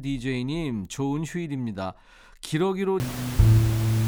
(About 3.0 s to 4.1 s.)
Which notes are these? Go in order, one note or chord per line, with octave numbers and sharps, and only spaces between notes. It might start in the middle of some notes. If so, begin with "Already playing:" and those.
Already playing: B2
A2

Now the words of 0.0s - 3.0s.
DJ님, 좋은 휴일입니다. 기러기로